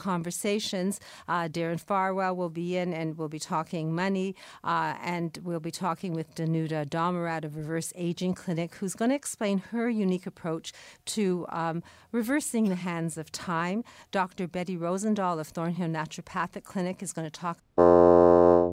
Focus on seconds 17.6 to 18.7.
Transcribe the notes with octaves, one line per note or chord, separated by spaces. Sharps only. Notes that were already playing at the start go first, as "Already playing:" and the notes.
F2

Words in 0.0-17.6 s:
conversations. Uh, Darren Farwell will be in and we'll be talking money, uh, and we'll be talking with Danuta Domarat of Reverse Aging Clinic, who's going to explain her unique approach to um, reversing the hands of time. Dr. Betty Rosendahl of Thornhill Naturopathic Clinic is going to talk